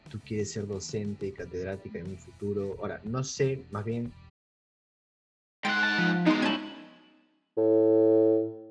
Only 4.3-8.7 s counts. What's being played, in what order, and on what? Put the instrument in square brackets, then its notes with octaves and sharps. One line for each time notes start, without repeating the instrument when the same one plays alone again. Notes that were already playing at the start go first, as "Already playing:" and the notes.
[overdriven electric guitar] G#2 F#5 [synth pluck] G5 A6 D7 [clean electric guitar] C6
[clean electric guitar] A5
F3
[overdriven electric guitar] B2 G#3 [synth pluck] D#4 C6
[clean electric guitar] C#4 D#4 E4 [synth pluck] A5 G#6
[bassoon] A2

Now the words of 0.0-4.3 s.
tú quieres ser docente, catedrática en un futuro. Ahora, no sé, más bien,